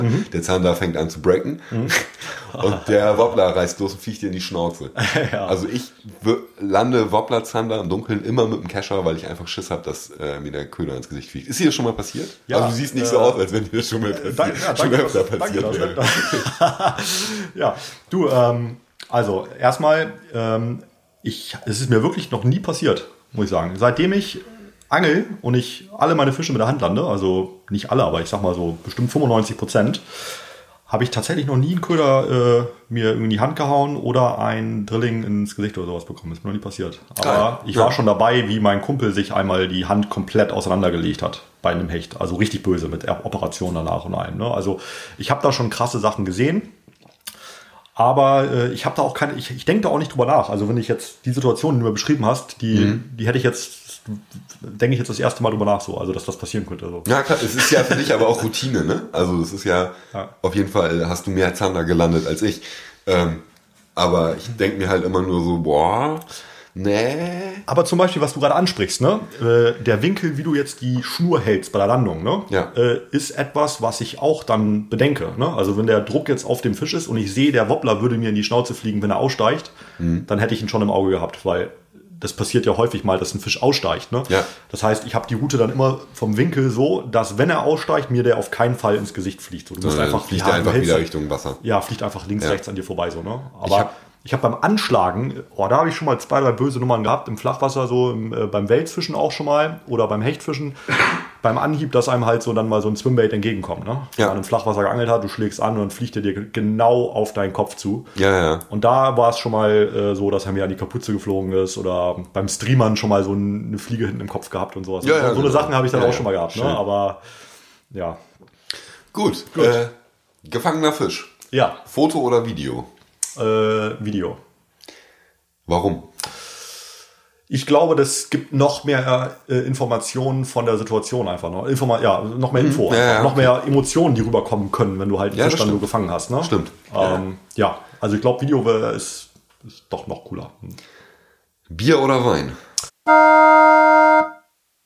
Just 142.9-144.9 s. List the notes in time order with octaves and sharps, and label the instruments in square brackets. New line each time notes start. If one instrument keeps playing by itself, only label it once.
[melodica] D#4 F5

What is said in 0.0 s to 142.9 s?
Mhm. Der Zander fängt an zu breaken. und der Wobbler reißt los und fliegt dir in die Schnauze. Also ich lande Wobbler-Zander im Dunkeln immer mit dem Kescher, weil ich einfach Schiss habe, dass äh, mir der Köder ins Gesicht fliegt. Ist dir das schon mal passiert? Ja, also du siehst nicht so äh, aus, als wenn dir das schon mal passiert, Danke, ja, schon danke, öfter passiert danke, wäre. dass- ja, du, ähm, also erstmal, ähm, ich, es ist mir wirklich noch nie passiert, muss ich sagen. Seitdem ich angel und ich alle meine Fische mit der Hand lande, also nicht alle, aber ich sag mal so bestimmt 95 Prozent, habe ich tatsächlich noch nie einen Köder äh, mir in die Hand gehauen oder ein Drilling ins Gesicht oder sowas bekommen. Ist mir noch nie passiert. Aber Geil. ich Ja. war schon dabei, wie mein Kumpel sich einmal die Hand komplett auseinandergelegt hat bei einem Hecht. Also richtig böse mit der Operation danach und allem. Ne? Also ich habe da schon krasse Sachen gesehen. Aber äh, ich habe da auch keine, ich, ich denke da auch nicht drüber nach. Also wenn ich jetzt die Situation, die du mir beschrieben hast, die, Mhm. die hätte ich jetzt, denke ich jetzt das erste Mal drüber nach so, also dass das passieren könnte. So. Ja, klar, es ist ja für dich aber auch Routine, ne? Also es ist ja, Ja. auf jeden Fall hast du mehr Zander gelandet als ich. Ähm, aber ich denke mir halt immer nur so, boah, nee. Aber zum Beispiel, was du gerade ansprichst, ne? Äh, der Winkel, wie du jetzt die Schnur hältst bei der Landung, ne? Ja. Äh, ist etwas, was ich auch dann bedenke. Ne? Also wenn der Druck jetzt auf dem Fisch ist und ich sehe, der Wobbler würde mir in die Schnauze fliegen, wenn er aussteigt, Mhm. dann hätte ich ihn schon im Auge gehabt, weil das passiert ja häufig mal, dass ein Fisch aussteigt. Ne? Ja. Das heißt, ich habe die Route dann immer vom Winkel so, dass wenn er aussteigt, mir der auf keinen Fall ins Gesicht fliegt. So, du musst Äh, einfach, fliegt ja, er einfach wieder Richtung Wasser. ja, fliegt einfach links, Ja. rechts an dir vorbei so, ne? Aber ich habe beim Anschlagen, oh, da habe ich schon mal zwei, drei böse Nummern gehabt, im Flachwasser so, im, äh, beim Welsfischen auch schon mal oder beim Hechtfischen. beim Anhieb, dass einem halt so dann mal so ein Swimbait entgegenkommt, ne? Wenn Ja. man im Flachwasser geangelt hat, du schlägst an und dann fliegt er dir genau auf deinen Kopf zu. Ja, ja. Und da war es schon mal äh, so, dass er mir an die Kapuze geflogen ist oder beim Streamern schon mal so eine Fliege hinten im Kopf gehabt und sowas. Ja, ja, so, so eine genau. Sachen habe ich dann Ja, auch ja. schon mal gehabt, ne? Aber ja. Gut. Äh, gefangener Fisch. Ja, Foto oder Video? Äh, Video. Warum? Ich glaube, das gibt noch mehr äh, Informationen von der Situation einfach noch. Informa ja, noch mehr Info, Mhm. Ja, einfach. ja, noch okay. mehr Emotionen, die rüberkommen können, wenn du halt Ja, so stimmt. gefangen hast. Ne? Stimmt. Ähm, ja. also ich glaube, Video ist, ist doch noch cooler. Hm. Bier oder Wein?